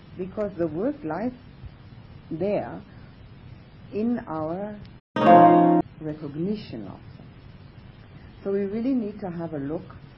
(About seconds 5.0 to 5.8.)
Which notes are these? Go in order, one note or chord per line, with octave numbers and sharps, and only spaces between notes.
D#4
C#4
F3